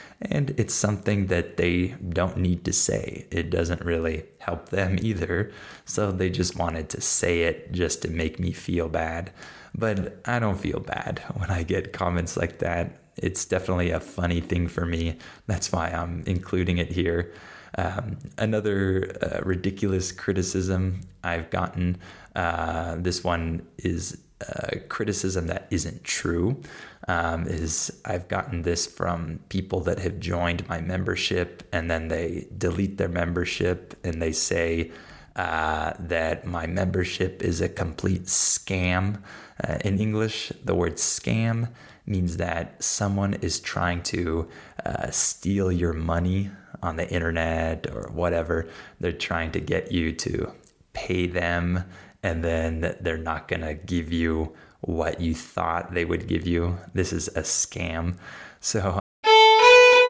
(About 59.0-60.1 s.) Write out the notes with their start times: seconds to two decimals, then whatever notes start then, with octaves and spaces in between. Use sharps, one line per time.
59.25 A4
59.61 B4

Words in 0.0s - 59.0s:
And it's something that they don't need to say. It doesn't really help them either. So they just wanted to say it just to make me feel bad. But I don't feel bad when I get comments like that. It's definitely a funny thing for me. That's why I'm including it here. Um, another uh, ridiculous criticism I've gotten uh, this one is uh, criticism that isn't true. Um, is I've gotten this from people that have joined my membership and then they delete their membership and they say uh, that my membership is a complete scam. Uh, in English, the word scam means that someone is trying to uh, steal your money on the internet or whatever. They're trying to get you to pay them, and then they're not going to give you what you thought they would give you. This is a scam. So